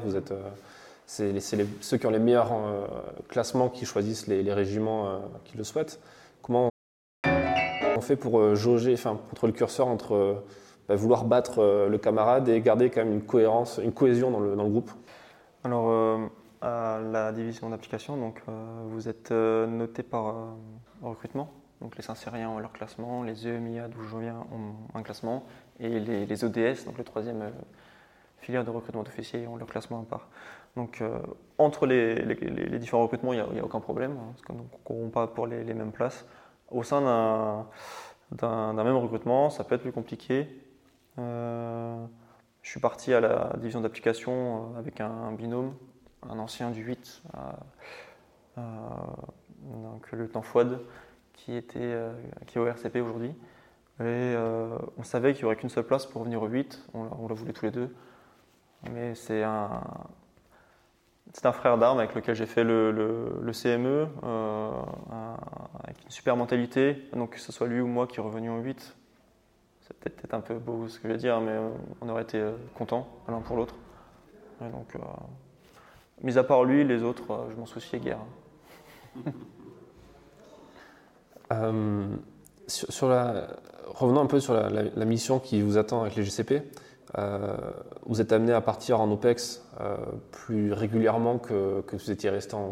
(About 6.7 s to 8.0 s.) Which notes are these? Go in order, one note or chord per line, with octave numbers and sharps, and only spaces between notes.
E2 C4 C#4 F#4 A6 D7
E5 F#5
B6 C#7 E7 F7
A#3 D4 G#4 A4 D#5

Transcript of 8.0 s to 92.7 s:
on fait pour jauger, enfin contre le curseur entre bah, vouloir battre le camarade et garder quand même une cohérence, une cohésion dans le, dans le groupe? Alors à la division d'application, donc vous êtes noté par recrutement donc les Saint-Cyriens ont leur classement, les EMIA d'où je viens ont un classement, et les, ODS, donc le troisième euh, filière de recrutement d'officiers, ont leur classement à part. Donc euh, entre les, différents recrutements, il n'y a, aucun problème, hein, parce qu'on ne courons pas pour les, mêmes places. Au sein d'un même recrutement, ça peut être plus compliqué. Euh, je suis parti à la division d'application avec un, binôme, un ancien du 8, donc le temps Fouad, qui, était, euh, qui est au RCP aujourd'hui. Et euh, on savait qu'il n'y aurait qu'une seule place pour venir au 8, on, la voulait tous les deux. Mais c'est un, c'est un frère d'armes avec lequel j'ai fait le, CME, euh, avec une super mentalité. Donc que ce soit lui ou moi qui est revenu en 8, c'est peut-être un peu beau ce que je vais dire, mais on aurait été contents l'un pour l'autre. Mis à part lui, les autres, je m'en souciais guère. Euh, sur, la, revenons un peu sur la, mission qui vous attend avec les GCP. Euh, vous êtes amené à partir en OPEX euh, plus régulièrement que, que, vous étiez resté en